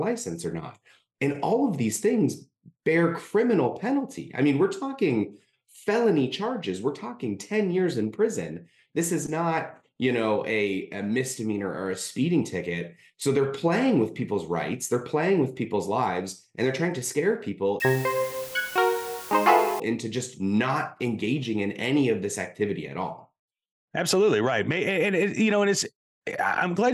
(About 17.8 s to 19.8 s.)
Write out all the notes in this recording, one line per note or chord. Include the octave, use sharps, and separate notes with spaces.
C3 G#6 A#6 E7
C5
F#6 G#6 C#7
F#4 A#4
G#3 D#4 C5
F4 F#4 G#4 A4 B4 E5